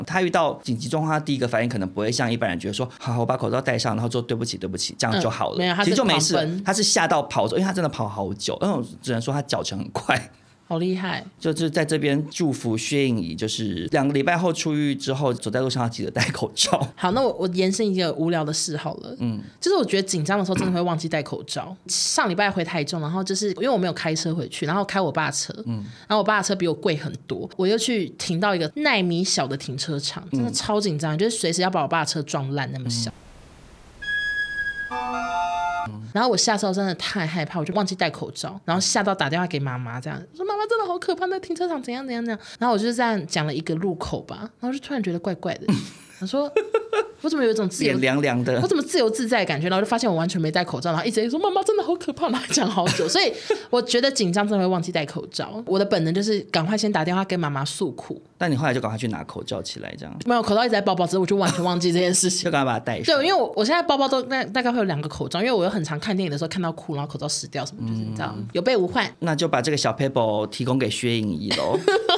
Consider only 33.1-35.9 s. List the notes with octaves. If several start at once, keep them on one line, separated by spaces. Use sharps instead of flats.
G#6
B3 A5 D6
F5 D6 D#6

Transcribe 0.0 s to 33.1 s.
他遇到紧急状况，他第一个反应可能不会像一般人觉得说，好，我把口罩戴上，然后说对不起，对不起，这样就好了。嗯、没有，他其实就没事。他是吓到跑走，因为他真的跑好久，嗯，我只能说他脚程很快。好厉害！就是在这边祝福薛颖仪，就是两个礼拜后出狱之后，走在路上要记得戴口罩。好，那我我延伸一个无聊的事好了，嗯，就是我觉得紧张的时候真的会忘记戴口罩。上礼拜回台中，然后就是因为我没有开车回去，然后开我爸车，嗯，然后我爸的车比我贵很多，我又去停到一个奈米小的停车场，真的超紧张，就是随时要把我爸的车撞烂那么小。